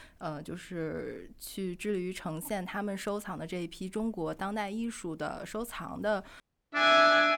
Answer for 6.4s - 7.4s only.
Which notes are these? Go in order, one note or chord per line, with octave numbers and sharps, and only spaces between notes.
D4 E5 G#5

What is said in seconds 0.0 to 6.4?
呃就是去致力于呈现他们收藏的这一批中国当代艺术的收藏的